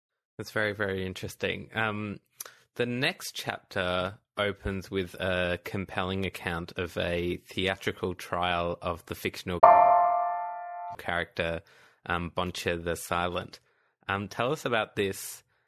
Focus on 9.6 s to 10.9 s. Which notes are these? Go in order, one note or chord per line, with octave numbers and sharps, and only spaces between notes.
E5 F5 A5 C6 D6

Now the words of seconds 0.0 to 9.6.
That's very, very interesting. Um, the next chapter opens with a compelling account of a theatrical trial of the fictional